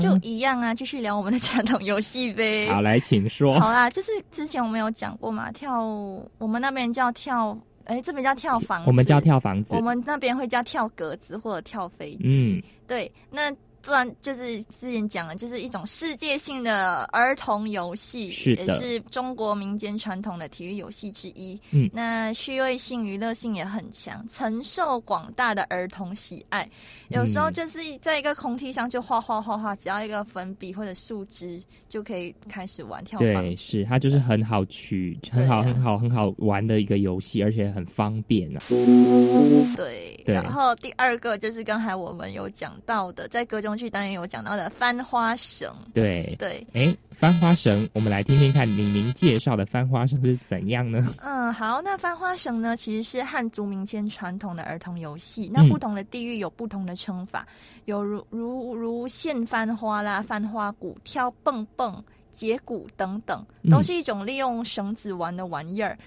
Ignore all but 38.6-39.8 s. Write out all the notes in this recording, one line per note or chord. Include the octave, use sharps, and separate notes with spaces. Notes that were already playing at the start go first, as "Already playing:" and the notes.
B2 B3
B2
B2
D3
D3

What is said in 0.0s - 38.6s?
就一样啊，继续聊我们的传统游戏呗。好，来，请说。好啦，就是之前我们有讲过嘛，跳我们那边叫跳，哎，这边叫跳房子，我们叫，跳房子我，们那边会叫跳格子或者跳飞机。嗯，对，那专就是之前讲的，就是一种世界性的儿童游戏，是也是中国民间传统的体育游戏之一。嗯那趣味性、娱乐性也很强，承受广大的儿童喜爱。有时候嗯就是在一个空地上就画画画画，只要一个粉笔或者树枝就可以开始玩跳对，是它就是很好取、很好、啊很好、很好玩的一个游戏，而且很方便啊。